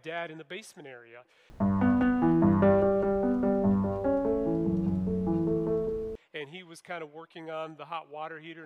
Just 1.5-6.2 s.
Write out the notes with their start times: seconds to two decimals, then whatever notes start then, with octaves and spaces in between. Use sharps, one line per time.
1.60 G2
1.81 B3
2.01 B3
2.22 E3
2.42 G2
2.62 G3
2.82 G3
3.03 G3
3.23 B3
3.43 G3
3.64 G2
3.84 G3
4.04 C#4
4.25 A3
4.46 E3
4.66 F#2
4.86 F#2
5.07 A3
5.27 E3
5.47 A3
5.67 A3
5.87 A3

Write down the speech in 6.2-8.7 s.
and he was kind of working on the hot water heater.